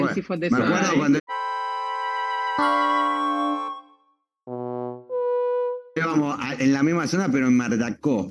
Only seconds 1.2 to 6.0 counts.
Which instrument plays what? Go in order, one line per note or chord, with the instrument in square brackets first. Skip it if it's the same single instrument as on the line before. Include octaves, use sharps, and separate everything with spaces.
[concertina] A4 C5 G5 [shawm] B5
[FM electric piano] D4 F5 [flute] C#6
[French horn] B2
B4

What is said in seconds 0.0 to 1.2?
el sifón de me cuando